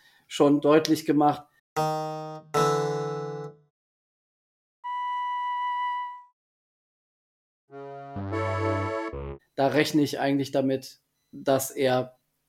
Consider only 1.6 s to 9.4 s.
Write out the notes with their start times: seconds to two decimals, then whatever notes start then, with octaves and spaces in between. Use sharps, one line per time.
1.77 D#3
2.54 D3 E3
4.85 B5
7.71 C#3
8.16 G2
8.32 E4 A4 C#5
9.13 C#2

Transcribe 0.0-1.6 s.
schon deutlich gemacht.